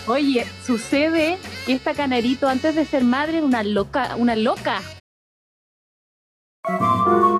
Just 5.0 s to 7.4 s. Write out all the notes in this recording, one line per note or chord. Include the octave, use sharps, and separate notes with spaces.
F#3 E5 F5 C#6
F#2 A2 B3 C6 D6
G#3 F4 F#4 A#4
C#6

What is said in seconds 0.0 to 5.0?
Oye, sucede que esta canarito antes de ser madre era una loca, una loca,